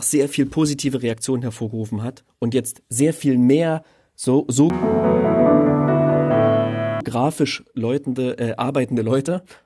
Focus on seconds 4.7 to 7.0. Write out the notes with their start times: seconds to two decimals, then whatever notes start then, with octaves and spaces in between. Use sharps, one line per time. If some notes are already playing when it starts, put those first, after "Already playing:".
Already playing: E2 F#3
4.82 F#1 A3
5.03 F#3 B3
5.24 B2 E4
5.39 B3
5.45 D3 D4
5.66 D2 D4
5.88 E4 F#4
6.09 B3 D4
6.30 A2 E4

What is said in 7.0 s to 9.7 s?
grafisch läutende, äh, arbeitende Leute,